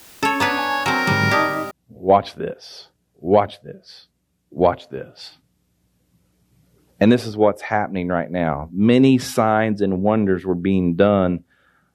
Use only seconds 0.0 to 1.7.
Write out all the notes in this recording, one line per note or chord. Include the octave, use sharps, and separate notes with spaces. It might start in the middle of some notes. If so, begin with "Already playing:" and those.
C#4 A4 C#5 A5
B3 D4 B4 C#5 A#5
G#5 A5
F#3 C4 A#4
G#2 D3 F#3 G3
D#4 G4 D5 D#5 A5 D#6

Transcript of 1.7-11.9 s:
Watch this. Watch this. Watch this. And this is what's happening right now. Many signs and wonders were being done